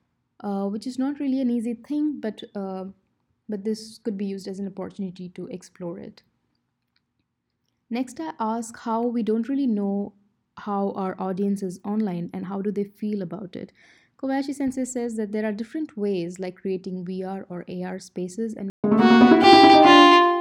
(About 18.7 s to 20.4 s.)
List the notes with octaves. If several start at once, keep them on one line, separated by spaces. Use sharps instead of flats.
G#3
A3
A#3 F#4
A#3
B3
E4
F4 G4
E4
E4
D#4
D4 F4